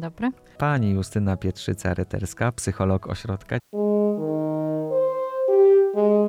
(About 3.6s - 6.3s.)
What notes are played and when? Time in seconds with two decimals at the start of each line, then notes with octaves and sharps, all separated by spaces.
3.74 G#3
4.18 D#3
4.92 C5
5.48 G4
5.95 G#3